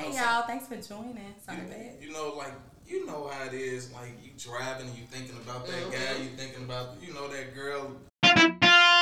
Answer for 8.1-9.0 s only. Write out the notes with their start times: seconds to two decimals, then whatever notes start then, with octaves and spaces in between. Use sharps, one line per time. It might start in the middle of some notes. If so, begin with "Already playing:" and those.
8.24 F4
8.36 E4
8.62 F4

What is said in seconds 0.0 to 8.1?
Hey some- y'all, thanks for joining. Sorry, you, babe. you know, like you know how it is. Like you driving and you thinking about that mm-hmm. guy. You thinking about you know that girl.